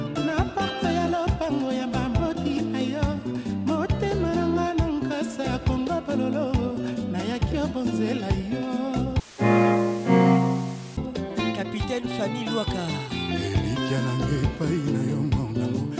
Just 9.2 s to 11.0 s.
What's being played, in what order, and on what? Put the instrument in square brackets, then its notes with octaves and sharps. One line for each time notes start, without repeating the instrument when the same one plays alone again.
[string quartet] A#2 G#3 C#4 F4
C3 F#3 A#3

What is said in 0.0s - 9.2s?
na porte ya lopango ya bamboti na yo motema na nga na nkasa ya kongo bololo nayaki obonzela yo.